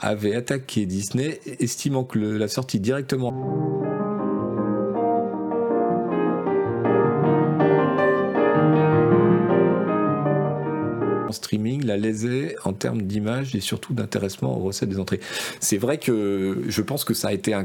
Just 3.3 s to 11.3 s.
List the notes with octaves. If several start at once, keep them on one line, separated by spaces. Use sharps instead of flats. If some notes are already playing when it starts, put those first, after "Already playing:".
Already playing: C3
D#3 G3
G3
D4 G#4 D#5
G#3
C4 D#4 G4
A#2
G#3 D#4 G#4 C5
G3
A#3 D#4 A#4 F5
G3
A#3 D#4
A#3
D4 F4 G#4
F3
C4 D#4 G#4
A#3
D4 G4 A#4
A#2
G3 A#3 D4 G#4
D3
F3 A#3 D#4
D#3
A#3 D4 G4
C4
G4 D5
G3
A#3 D4 G#4 D5
D#3
A#3 D#4 A#4
A#2
F3 G#3
F3
C4 G4 A#4 D5
G#3
D#4 G#4 D#5
D3
G3 D4 G4 D5
A#3
D#4 A#4
A#2
G3 D4 G#4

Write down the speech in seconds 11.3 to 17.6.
en streaming la lésait en termes d'image et surtout d'intéressement aux recettes des entrées. C'est vrai que je pense que ça a été un